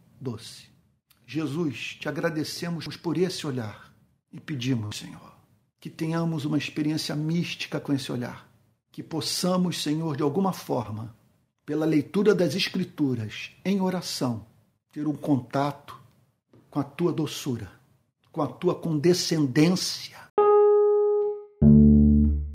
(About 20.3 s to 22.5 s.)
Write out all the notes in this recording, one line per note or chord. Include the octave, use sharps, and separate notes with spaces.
G#4
D2